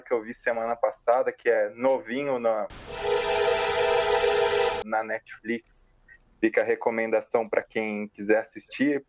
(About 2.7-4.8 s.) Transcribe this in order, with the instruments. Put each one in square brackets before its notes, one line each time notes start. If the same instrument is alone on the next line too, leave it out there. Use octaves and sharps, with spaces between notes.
[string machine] G#4 A#4 B4 E5 G5 A5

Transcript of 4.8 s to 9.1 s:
na Netflix, Fica a recomendação para quem quiser assistir.